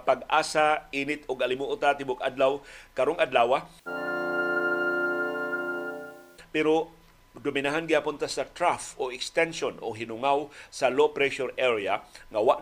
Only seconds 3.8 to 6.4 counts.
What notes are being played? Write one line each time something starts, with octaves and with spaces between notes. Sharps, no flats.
F2 D3 F4 F6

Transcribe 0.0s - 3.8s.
pag-asa, init ug alimuota tibok adlaw karong adlaw